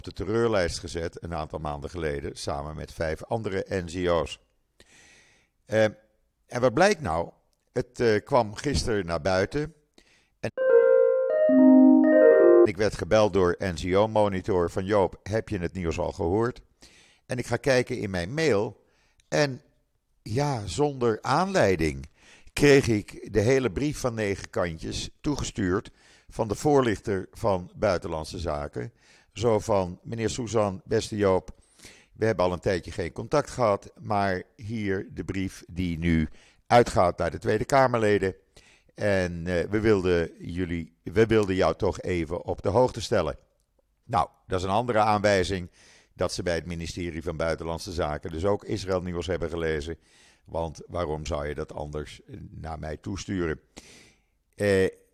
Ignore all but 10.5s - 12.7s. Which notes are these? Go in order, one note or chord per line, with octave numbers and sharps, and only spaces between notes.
C5
A#4
C5
D#5
C4
D#4
D#5
C5
A#4
G4
F4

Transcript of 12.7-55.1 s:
ik werd gebeld door NGO Monitor van Joop, heb je het nieuws al gehoord? En ik ga kijken in mijn mail en ja, zonder aanleiding kreeg ik de hele brief van negen kantjes toegestuurd van de voorlichter van Buitenlandse Zaken. Zo van, meneer Suzan, beste Joop, we hebben al een tijdje geen contact gehad, maar hier de brief die nu uitgaat naar de Tweede Kamerleden. En uh, we, wilden jullie, we wilden jou toch even op de hoogte stellen. Nou, dat is een andere aanwijzing dat ze bij het ministerie van Buitenlandse Zaken dus ook Israël nieuws hebben gelezen. Want waarom zou je dat anders naar mij toesturen? Uh,